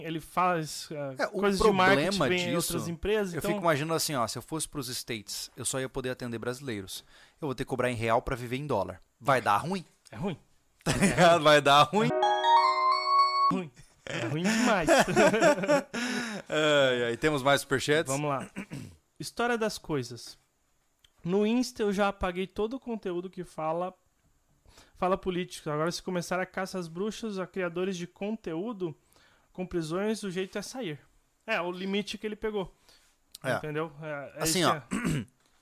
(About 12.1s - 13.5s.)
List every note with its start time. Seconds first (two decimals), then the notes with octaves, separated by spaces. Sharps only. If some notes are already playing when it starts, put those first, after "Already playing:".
Already playing: D#4 F#4
12.23 G#5
12.44 A#5
12.57 C#6
12.64 C6
12.92 C#6
13.19 C#6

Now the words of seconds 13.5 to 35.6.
ruim. É ruim demais. Ai, ai, temos mais superchats? Vamos lá. História das coisas. No Insta eu já apaguei todo o conteúdo que fala fala político. Agora se começar a caça às bruxas, a criadores de conteúdo com prisões, o jeito é sair. É, o limite que ele pegou. É. Entendeu? É, é Assim, ó, que